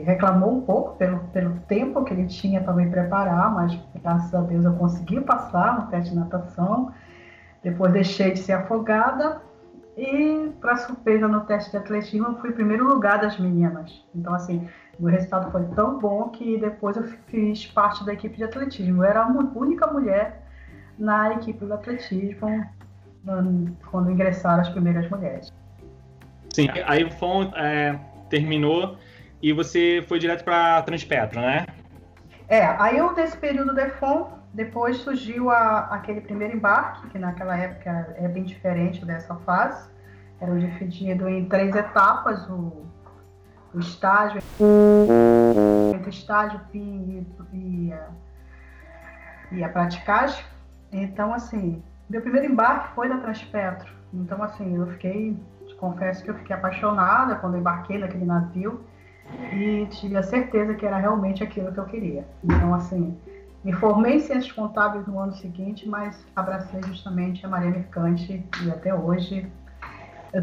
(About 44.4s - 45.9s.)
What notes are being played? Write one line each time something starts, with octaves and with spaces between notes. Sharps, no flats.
G#3
A#2
G#2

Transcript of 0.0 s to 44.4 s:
reclamou um pouco pelo, pelo tempo que ele tinha para me preparar, mas graças a Deus eu consegui passar no teste de natação. Depois deixei de ser afogada e, para surpresa, no teste de atletismo, fui primeiro lugar das meninas. Então, assim, o resultado foi tão bom que depois eu fiz parte da equipe de atletismo. Eu era a única mulher na equipe do atletismo quando ingressaram as primeiras mulheres. Sim, aí o FON é, terminou e você foi direto para Transpetro, né? É, aí eu nesse período do EFON, depois surgiu a, aquele primeiro embarque, que naquela época é bem diferente dessa fase. Era dividido em três etapas, o o estágio,